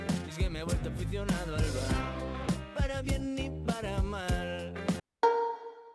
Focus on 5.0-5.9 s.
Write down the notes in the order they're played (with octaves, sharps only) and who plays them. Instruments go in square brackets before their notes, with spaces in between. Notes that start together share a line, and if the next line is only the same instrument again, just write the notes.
[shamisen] A#4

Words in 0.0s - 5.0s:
Es que me he vuelto aficionado al bar. Para bien ni para mal.